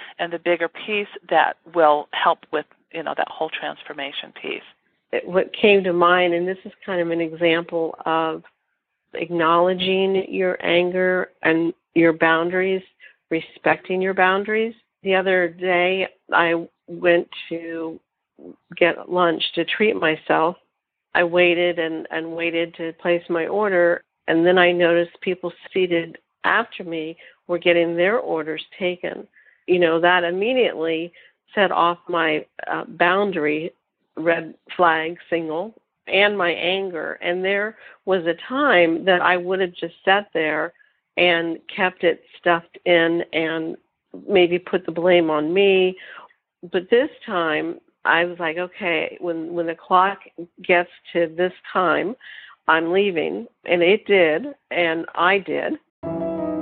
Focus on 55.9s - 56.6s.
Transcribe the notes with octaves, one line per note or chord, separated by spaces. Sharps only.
F#2 E3 E4
E4
D#4